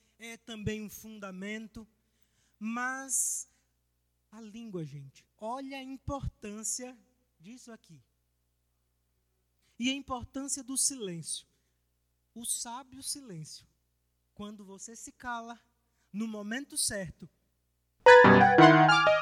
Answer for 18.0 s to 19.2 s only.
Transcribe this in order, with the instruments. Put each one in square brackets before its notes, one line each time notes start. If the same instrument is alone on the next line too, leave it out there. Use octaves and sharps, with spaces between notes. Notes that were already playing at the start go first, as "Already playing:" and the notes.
[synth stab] B4 [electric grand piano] A#5 G#6 A6
[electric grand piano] F#2 B2 G3
F#5 G5
[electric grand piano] D#3 [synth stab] E4 F#5 C6
[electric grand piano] G#5 [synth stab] D6 F6
[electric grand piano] D#5